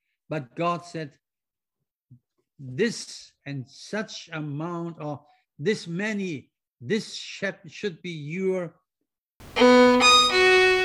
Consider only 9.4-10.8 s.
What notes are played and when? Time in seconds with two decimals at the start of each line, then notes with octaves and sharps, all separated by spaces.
9.56 B3
10.02 D#6
10.31 F#4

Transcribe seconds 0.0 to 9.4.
But God said, This and such amount, or this many, this should be your